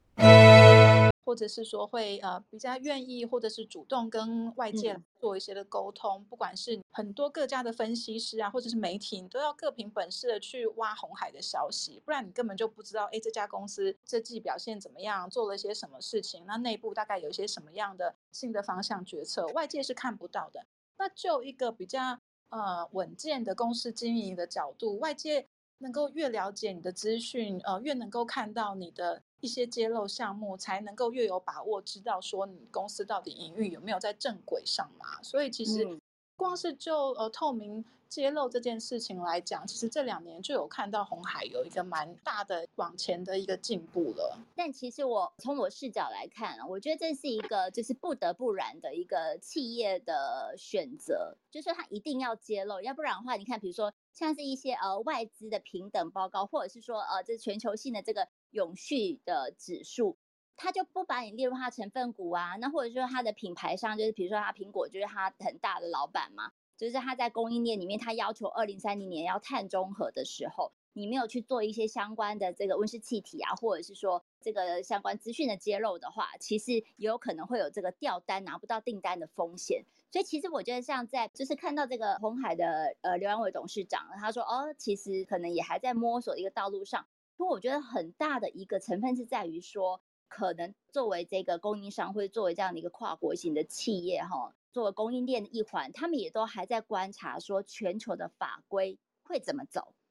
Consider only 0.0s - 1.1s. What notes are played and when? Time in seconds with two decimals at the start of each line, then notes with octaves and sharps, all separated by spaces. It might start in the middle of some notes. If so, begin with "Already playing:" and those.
0.20 A2 A4 B4 E5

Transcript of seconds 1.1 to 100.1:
或者是说会呃比较愿意，或者是主动跟外界做一些的沟通，嗯、不管是很多各家的分析师啊，或者是媒体，你都要各凭本事的去挖红海的消息，不然你根本就不知道，哎，这家公司这季表现怎么样，做了一些什么事情，那内部大概有一些什么样的新的方向决策，外界是看不到的。那就一个比较呃稳健的公司经营的角度，外界能够越了解你的资讯，呃，越能够看到你的。一些揭露项目才能够越有把握知道说你公司到底营运有没有在正轨上嘛，所以其实光是就呃透明揭露这件事情来讲，其实这两年就有看到红海有一个蛮大的往前的一个进步了。但其实我从我视角来看啊，我觉得这是一个就是不得不然的一个企业的选择，就是它一定要揭露，要不然的话，你看比如说像是一些呃外资的平等报告，或者是说呃这全球性的这个。永续的指数，它就不把你列入它成分股啊。那或者说它的品牌上，就是比如说它苹果就是它很大的老板嘛，就是它在供应链里面，它要求二零三零年要碳中和的时候，你没有去做一些相关的这个温室气体啊，或者是说这个相关资讯的揭露的话，其实也有可能会有这个掉单拿不到订单的风险。所以其实我觉得像在就是看到这个红海的呃刘扬伟董事长，他说哦，其实可能也还在摸索一个道路上。不过我觉得很大的一个成分是在于说，可能作为这个供应商，或者作为这样的一个跨国型的企业哈，作为供应链的一环，他们也都还在观察说全球的法规会怎么走。